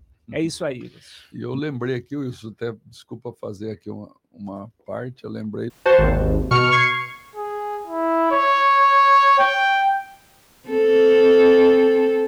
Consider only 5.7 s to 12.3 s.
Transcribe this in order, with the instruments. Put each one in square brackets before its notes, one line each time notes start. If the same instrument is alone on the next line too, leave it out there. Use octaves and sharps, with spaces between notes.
[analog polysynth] F#4 C5 A5
G#1 D#2
B2 C#6 F6 C#7
C#6 G#6 C7
[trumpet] G#4
E4
C#5
G5
[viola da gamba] C4 A4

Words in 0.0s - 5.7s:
É isso aí. E eu lembrei aqui, Wilson, até desculpa fazer aqui uma, uma parte, eu lembrei